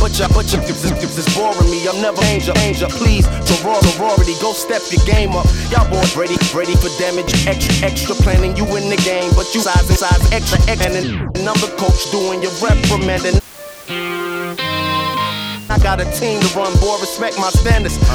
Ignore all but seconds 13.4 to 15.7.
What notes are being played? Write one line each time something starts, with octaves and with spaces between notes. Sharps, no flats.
D5
F3 G4
F#2 D#3 C4 C5
G#2 G#3 A#4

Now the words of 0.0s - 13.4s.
But ya but ya this is boring me. I'm never danger, danger. Please, sorority, go step your game up. Y'all boys ready, ready for damage. Extra, extra planning you in the game, but you size and size extra, extra. And another coach doing your reprimanding.